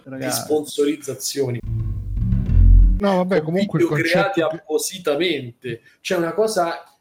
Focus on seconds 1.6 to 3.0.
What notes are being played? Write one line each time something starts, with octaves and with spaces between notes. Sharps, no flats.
A#1 A2
G1
A#2 F#3
B1 B2
F1 D3
F#3 D4